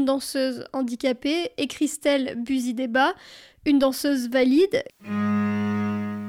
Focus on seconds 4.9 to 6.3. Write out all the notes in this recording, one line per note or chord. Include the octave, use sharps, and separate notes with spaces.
G#2 G#3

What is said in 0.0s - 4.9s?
danseuse handicapée, et Christelle Buzideba, une danseuse valide.